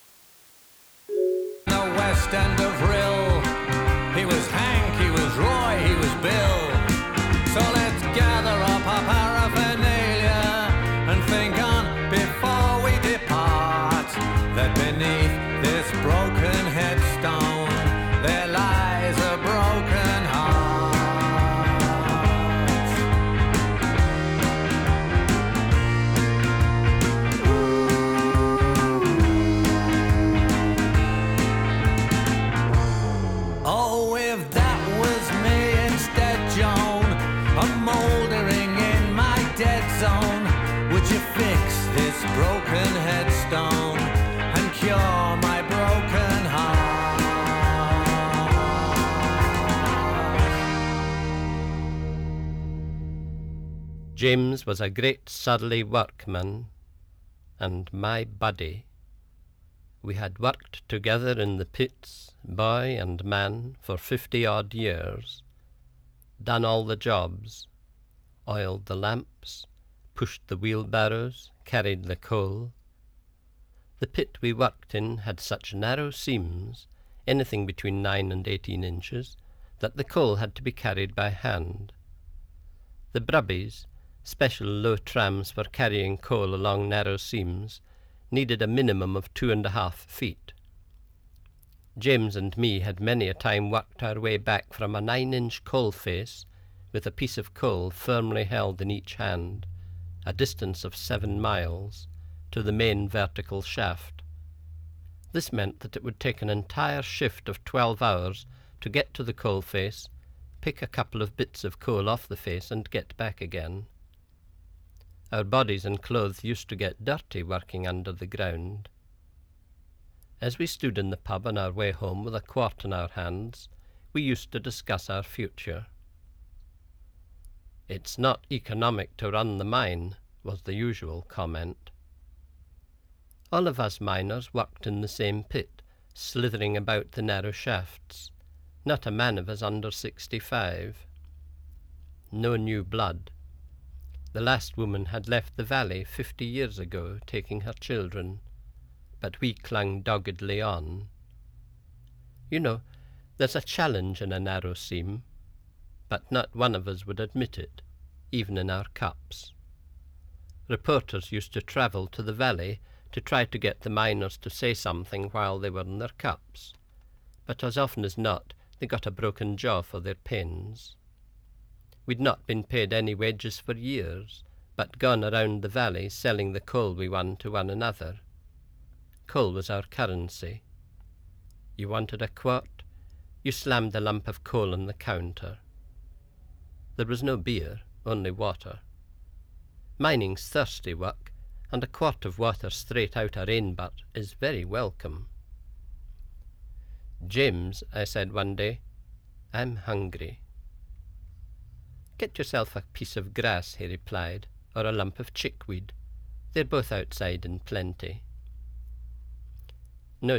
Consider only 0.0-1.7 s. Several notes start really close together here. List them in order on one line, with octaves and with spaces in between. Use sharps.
G#4 F#4 C#5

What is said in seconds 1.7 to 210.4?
the west end of Rhyl, he was Hank, he was Roy, he was Bill. So let's gather up our paraphernalia and think on before we depart that beneath James was a great surly workman, and my buddy. We had worked together in the pits, boy and man, for fifty odd years, done all the jobs, oiled the lamps, pushed the wheelbarrows, carried the coal. The pit we worked in had such narrow seams, anything between nine and eighteen inches, that the coal had to be carried by hand. The brubbies, special low trams for carrying coal along narrow seams, needed a minimum of two and a half feet. James and me had many a time worked our way back from a nine inch coal face with a piece of coal firmly held in each hand, a distance of seven miles, to the main vertical shaft. This meant that it would take an entire shift of twelve hours to get to the coal face, pick a couple of bits of coal off the face, and get back again. Our bodies and clothes used to get dirty working under the ground. As we stood in the pub on our way home with a quart in our hands, we used to discuss our future. It's not economic to run the mine, was the usual comment. All of us miners worked in the same pit, slithering about the narrow shafts. Not a man of us under sixty-five. No new blood. The last woman had left the valley fifty years ago, taking her children, but we clung doggedly on. You know, there's a challenge in a narrow seam, but not one of us would admit it, even in our cups. Reporters used to travel to the valley to try to get the miners to say something while they were in their cups, but as often as not they got a broken jaw for their pains. We'd not been paid any wages for years, but gone around the valley selling the coal we won to one another. Coal was our currency. You wanted a quart, you slammed a lump of coal on the counter. There was no beer, only water. Mining's thirsty work, and a quart of water straight out a rain butt is very welcome. James, I said one day, I'm hungry. Get yourself a piece of grass, he replied, or a lump of chickweed. They're both outside in plenty. No,